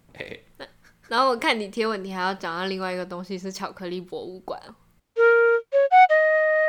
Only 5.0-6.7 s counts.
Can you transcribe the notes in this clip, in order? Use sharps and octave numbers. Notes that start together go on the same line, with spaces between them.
A#4
C#5
F#5
D#5